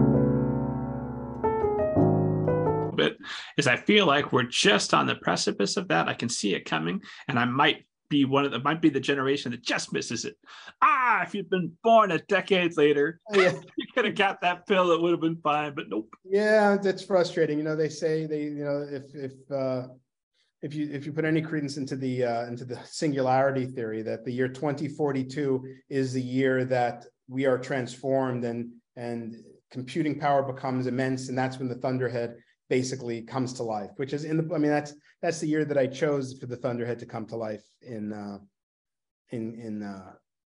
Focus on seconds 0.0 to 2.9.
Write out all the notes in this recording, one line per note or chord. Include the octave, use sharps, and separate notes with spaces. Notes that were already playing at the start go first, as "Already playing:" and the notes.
Already playing: C#2 B2 A3 C#4
B4
A4
G#4
D#5
G#1 G#2 D#3 F#3 C#4
B4
A4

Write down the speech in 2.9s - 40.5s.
bit, is I feel like we're just on the precipice of that. I can see it coming, and I might be one of the might be the generation that just misses it. Ah, if you'd been born a decade later, oh, yeah. you could have got that pill. It would have been fine, but nope. Yeah, that's frustrating. You know, they say they, you know, if if uh, if you if you put any credence into the uh, into the singularity theory, that the year 2042 is the year that we are transformed and and computing power becomes immense, and that's when the thunderhead basically comes to life, which is in the, I mean, that's, that's the year that I chose for the Thunderhead to come to life in, uh, in, in, uh,